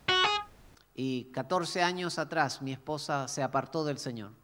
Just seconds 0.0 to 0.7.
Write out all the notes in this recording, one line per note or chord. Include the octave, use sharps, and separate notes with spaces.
F#4
G#4